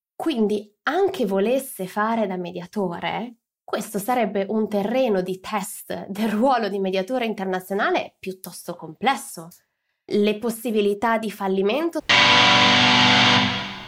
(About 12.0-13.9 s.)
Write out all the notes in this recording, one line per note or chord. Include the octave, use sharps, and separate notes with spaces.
G2 B2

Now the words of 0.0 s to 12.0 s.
Quindi, anche volesse fare da mediatore, questo sarebbe un terreno di test del ruolo di mediatore internazionale piuttosto complesso. Le possibilità di fallimento